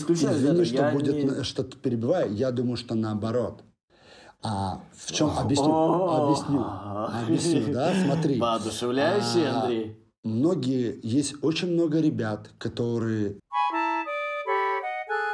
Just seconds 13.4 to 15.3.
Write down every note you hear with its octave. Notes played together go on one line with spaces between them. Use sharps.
G#5 B5 C#6
E4 A5 A#5
D5 D#6
G4 A4 C#5 B5
D#5 F#5
G#4 A4 G#5 F#6